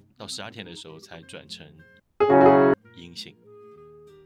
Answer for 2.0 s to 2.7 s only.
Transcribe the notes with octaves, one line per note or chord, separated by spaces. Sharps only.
G#4
C#3 F#3 C#4 E4 F#4
F#4
G#4